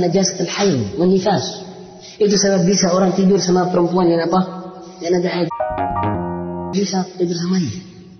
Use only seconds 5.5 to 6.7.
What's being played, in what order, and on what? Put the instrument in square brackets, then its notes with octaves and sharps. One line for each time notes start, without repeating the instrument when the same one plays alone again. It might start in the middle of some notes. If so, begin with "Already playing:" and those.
Already playing: [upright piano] A#5 D6
D#5 F#5
[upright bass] F2
[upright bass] F#2 [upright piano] F5 G#5
[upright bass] F#2
[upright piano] A#5 D6
[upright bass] G#2
F2